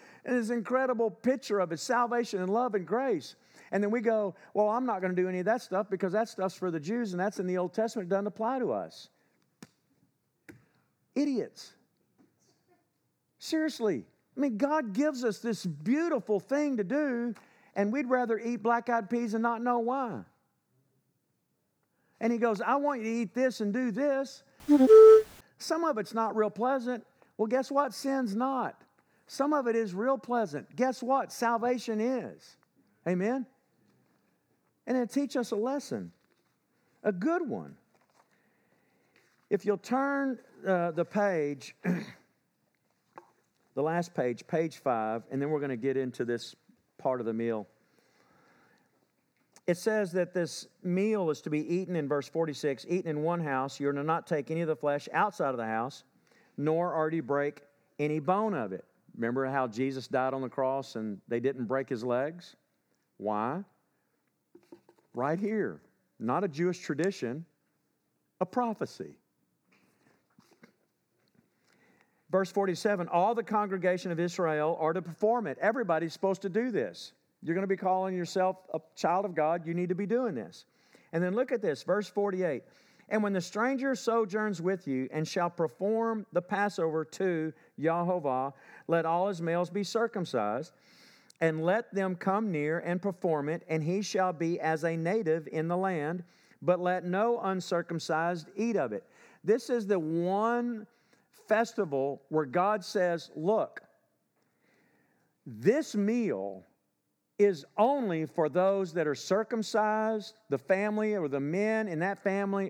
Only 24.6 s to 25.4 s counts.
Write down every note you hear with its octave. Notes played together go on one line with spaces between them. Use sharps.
D4
C4
A4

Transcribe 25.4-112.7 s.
Some of it's not real pleasant. Well, guess what? Sin's not. Some of it is real pleasant. Guess what? Salvation is. Amen? And it teach us a lesson, a good one. If you'll turn uh, the page, the last page, page five, and then we're going to get into this part of the meal. It says that this meal is to be eaten in verse 46 eaten in one house. You're to not take any of the flesh outside of the house, nor are you break any bone of it. Remember how Jesus died on the cross and they didn't break his legs? Why? Right here. Not a Jewish tradition, a prophecy. Verse 47 All the congregation of Israel are to perform it. Everybody's supposed to do this. You're going to be calling yourself a child of God, you need to be doing this. And then look at this, verse 48. And when the stranger sojourns with you and shall perform the Passover to Jehovah, let all his males be circumcised, and let them come near and perform it, and he shall be as a native in the land, but let no uncircumcised eat of it. This is the one festival where God says, Look, this meal is only for those that are circumcised, the family or the men in that family